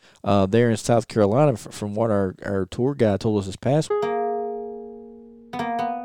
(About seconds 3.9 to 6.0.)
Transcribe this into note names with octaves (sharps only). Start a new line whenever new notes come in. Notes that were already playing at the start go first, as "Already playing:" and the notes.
Already playing: G#4
A#3
B3
A#3
B3